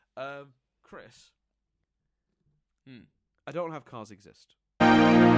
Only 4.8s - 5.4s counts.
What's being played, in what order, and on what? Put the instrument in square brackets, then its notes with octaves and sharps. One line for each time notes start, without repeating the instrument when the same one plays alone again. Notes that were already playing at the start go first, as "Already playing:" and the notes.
Already playing: [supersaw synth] A#2 F3 A#3 D#4 G5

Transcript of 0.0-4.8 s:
Um, Chris, hmm. I don't have cars exist.